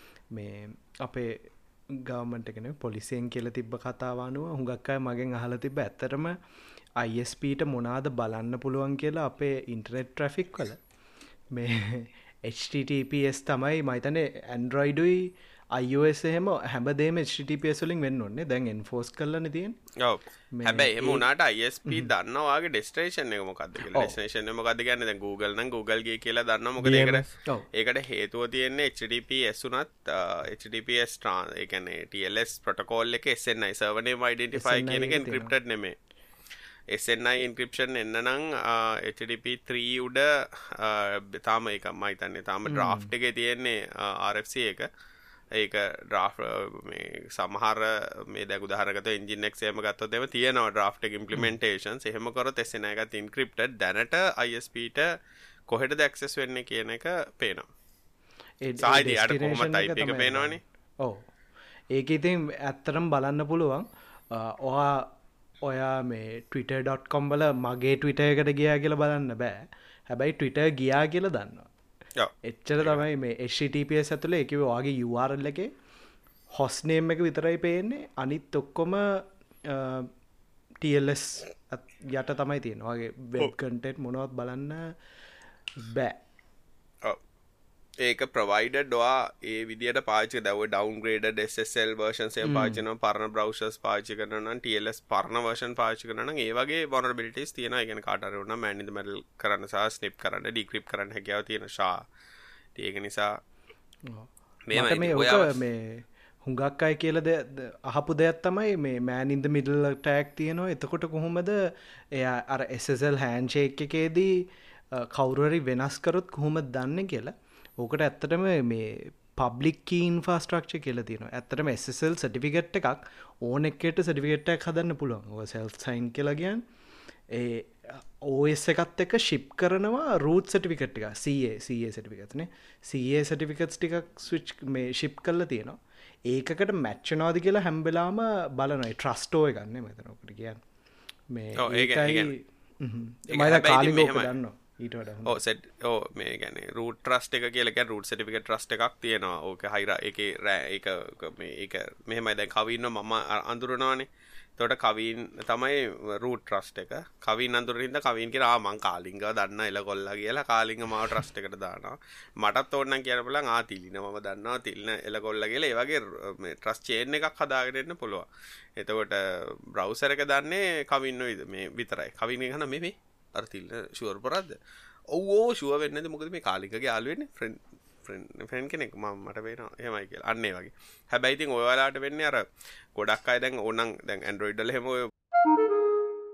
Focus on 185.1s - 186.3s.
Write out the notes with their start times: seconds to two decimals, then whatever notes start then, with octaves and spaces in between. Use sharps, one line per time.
185.34 F5
185.45 D#4
185.57 A4
185.68 G#4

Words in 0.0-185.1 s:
මේ අපේ ගවමටගෙන පොලිසියෙන් කියල තිබ්බ කතාවානුව හුඟක් අය මගෙන් අහල තිබ ඇත්තරම අයිස්පීට මොනාද බලන්න පුළුවන් කියලා අපේ ඉන්ටනෙට් ට්‍රෆික් කල මේ HTTPS තමයි මයිතන ඇන්ඩරොයිඩුයි අයිස් එහෙම හැබදේම වලින් වෙන්න ඔන්නේ දැන් එන්ෆෝස් කරලන තියෙන් හැබැයි එම උනාට ISP දන්නවාගේ ඩෙස්ටේෂන් එක. ඩෙස්ටේෂන් එක මොකක්ද කියන්නේ? දැන් Google නම් Googleගේ කියලා දන්න මොකද ඒකට. ඒකට හේතුව තියෙන්නේ HTTPS උනත් HTTPS ට්‍රාන් කියන්නේ TLS ප්‍රොටෝකෝල් එක SNI server name identify SNI කියන එක එක encrypted නෙමෙයි. SNI encryption එන්න නම් HTTP3 උඩ තාම ඒක මම හිතන්නේ තාම draft එකේ තියෙන්නේ RFC එක ඒක ඩ්‍රාෆ් මේ සමහර මේ දැක උදාහරණගත එන්ජින් එක්ස් එහෙම ගත්තොත් එහෙම තියෙනවා ඩ්‍රාෆ්ට් එක ඉම්ප්ලිමන්ටේෂන්ස් එහෙම කරොත් SNI එකත් encrypted දැනට ISP ට කොහෙටද ඇක්සස් වෙන්නේ කියන එක පේනවා. අර කොහොමත් destination type එක පේනවනේ. ඔව්. ඒක ඉතින් ඇත්තරම් බලන්න පුළුවන්. අ, ඔයා මේ ටවිට.කොම් බල මගේ ටවිට එකට ගියා කියලා බලන්න බෑ. හැබැයි ටවිට ගියා කියලා දන්නවා එච්චර තමයි මේ HTTPS ඇතුළ එකව වගේ URL එක හොස්නේම් එක විතරයි පේන්නේ. අනිත් ඔක්කොම TLS යට තමයි තියෙන වගේ වෙබ් කටෙට් මොනවත් බලන්න බෑ. ඒක ප්‍රවයිඩ ඩවා ඒ විදිට පාචි දව ඩවන්ග්‍රේඩ SSL වර්ෂන්සේ පාචන පරණ බ්‍රවෂස් පාචි කරන ටල්ස් පරණ වර්ෂන් පාචි කරන ඒවගේ බොනබිලිටස් තියෙන ගෙන කාටරුන මැනිද මැල් කරන්න සහ ස්නිප් කරන්න ඩික්‍රිප් කරන්න හැකව තියෙන ශා. ඒක නිසා මේ ඕක ඔයා- මේ හුඟක් අය කියල අහපු දෙයක් තමයි මේ මෑනින්ද මිඩල් ටෑක් තියෙනවා. එතකොට කොහොමද? එයා අර SSL හැන්ෂේක් එකේදී කවුරරි වෙනස්කරොත් කොහොම දන්න කියලා ඕකට ඇත්තටම මේ පබ්ලික් ඉන්ෆාස්ට්‍රක්ෂ කියල තියෙන ඇත්තටම SSL සටිෆිකට් එකක් ඕන එකට සටිෆිකට්ටක් හදන්න පුළුවන්. සෙල් සයින් කියලගියන් ඒ ඕස් එකත් එක ශිප් කරනවා රූට් සටිෆිකට් එක සේ සේ සටිෆිකත්නේ සේ සටිෆිකට්ස් ටිකක් ස්විච් මේ ශිප් කල්ල තියෙනවා. ඒකට මැච්චනවාද කියලා හැම්බෙලාම බලනයි ට්‍රස්ටෝ ගන්න මෙතනකට කියන්න. මේ හැබැයි ඉතින් කාලිගෝක මෙහෙමයි. දන්න ඊට වඩා ඕ සෙට් ඕ මේ ගැන රූට ට්‍රස්ට එක කියලක රුට සටික ට්‍රස්ට එකක් තියෙනවා. ඕක හයිර එක රෑ එක මේ එක මෙහෙමයි. දැන් කවන්න මම අඳුරනවානේ. තොට කවීන් තමයි රූට ට්‍රස්ට එක. කවින් අඳුරින්ද කවින් කියලා මං කාලිංග දන්න එල කොල්ලා කියලා කාලිංග මාව ට්‍රස්ට එකට දානවා. මටත් ඕන්න කියනපල ආ තිලින මම දන්නවා තිල්න එල කොල්ල කියලා. ඒවගේ ට්‍රස් චේන එකක් හදාගෙනන්න පුළුව එතකොට බ්‍රවසර එක දන්නේ කවින්න විද මේ විතරයි. කවින හන මෙමේ අර තිල්න ශුවර් පරද්ද ඔවෝ ශුව වෙන්නද මොකද මේ කාලිකගේ යාලුවෙන්නේ ෆ්‍රෙන්් ෆ්‍රෙන්් කෙනෙක්. ම මට වෙන හෙමයි කියල. අන්නේ වගේ. හැබැයිතින් ඔයාලාට වෙන්න අර ගොඩක් අයි දැන් ඕනන් දැන් ඇන්ඩරෝයිඩල් හෙම